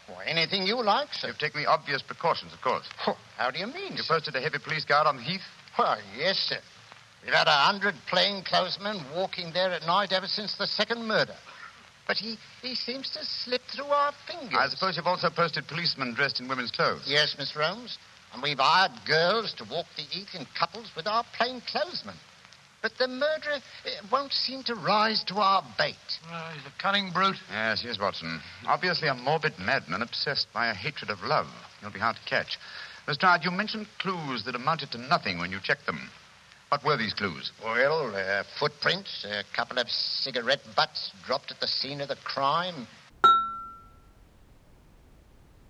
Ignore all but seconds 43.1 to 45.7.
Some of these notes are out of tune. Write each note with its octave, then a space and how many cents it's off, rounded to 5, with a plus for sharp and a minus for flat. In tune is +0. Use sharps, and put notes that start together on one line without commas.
E6 +40